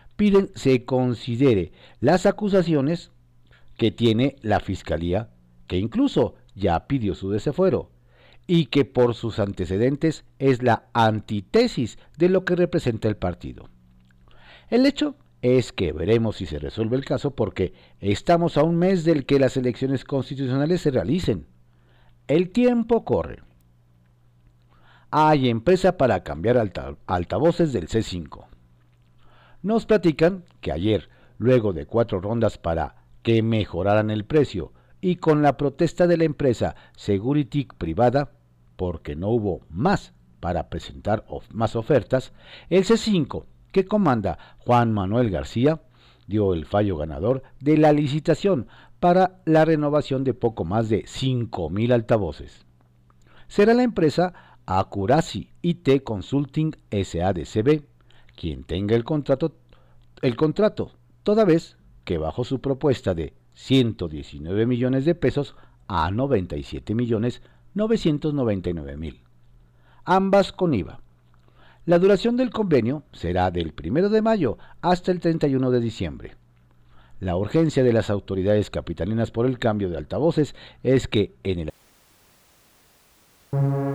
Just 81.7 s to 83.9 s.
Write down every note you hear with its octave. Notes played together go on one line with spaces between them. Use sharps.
C#3